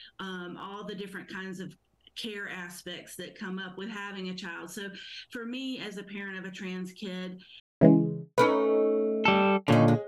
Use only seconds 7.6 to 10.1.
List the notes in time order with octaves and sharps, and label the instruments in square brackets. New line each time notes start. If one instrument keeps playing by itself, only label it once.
[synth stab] C#3 E3 G#3
[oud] A3 C#4 D#4 [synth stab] B4
[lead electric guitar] G3 A4
[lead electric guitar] A#2 D3 [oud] D#3 C#4
[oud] G#3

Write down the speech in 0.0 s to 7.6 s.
um, all the different kinds of care aspects that come up with having a child. So, for me, as a parent of a trans kid,